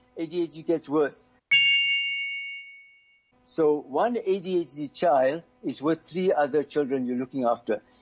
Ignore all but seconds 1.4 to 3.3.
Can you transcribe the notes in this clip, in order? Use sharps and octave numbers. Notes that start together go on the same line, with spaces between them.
C#7 F7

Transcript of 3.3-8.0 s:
So one ADHD child is with three other children you're looking after.